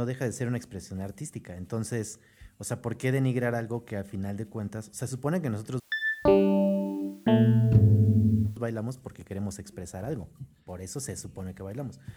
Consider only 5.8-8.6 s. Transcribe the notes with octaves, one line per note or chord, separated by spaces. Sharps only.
A6
G3 D4 E4
A#2 A3
F2 G#2